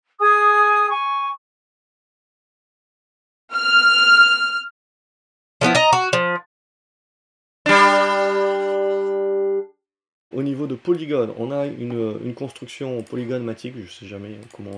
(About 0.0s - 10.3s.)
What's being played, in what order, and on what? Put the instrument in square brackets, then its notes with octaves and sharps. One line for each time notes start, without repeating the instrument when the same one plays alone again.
[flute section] G#4 G#5 D#6
G#5 C#6
[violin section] F6
[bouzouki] F3 A3 B3 E4
D#5 A#5
F#4
F3
[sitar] G3 D4